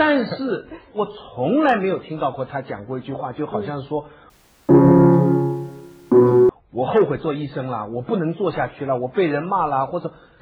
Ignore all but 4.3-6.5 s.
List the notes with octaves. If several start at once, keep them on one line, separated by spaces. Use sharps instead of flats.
C#3 F3
B2